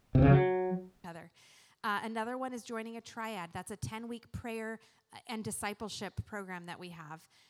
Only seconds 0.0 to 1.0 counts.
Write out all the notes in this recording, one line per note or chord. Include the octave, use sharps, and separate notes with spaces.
C3
C#3
F#3